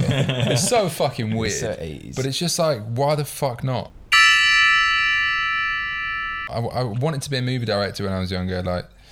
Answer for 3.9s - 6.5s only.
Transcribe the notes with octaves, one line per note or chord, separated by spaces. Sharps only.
D6 E6 A6 B6 D7 F7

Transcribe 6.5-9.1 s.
I, I wanted to be a movie director when I was younger. Like,